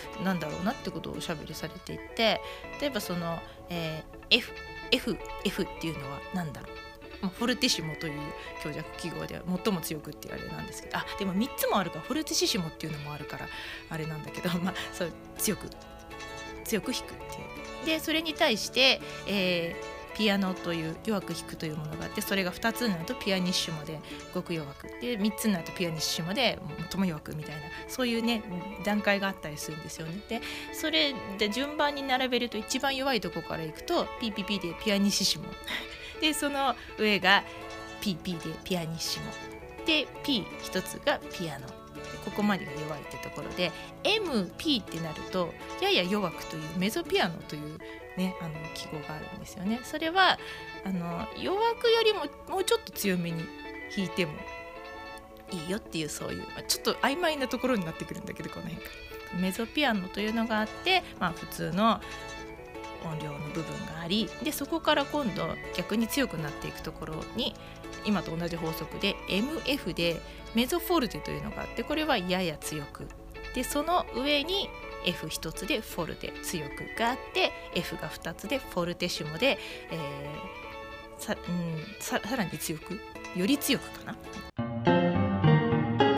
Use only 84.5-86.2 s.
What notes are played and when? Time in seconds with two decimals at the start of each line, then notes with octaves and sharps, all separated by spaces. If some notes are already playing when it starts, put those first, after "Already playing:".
84.59 A#2
84.87 F3 C4
85.15 G2
85.44 D#3 A#3
85.72 A#2
86.00 C#4 G#4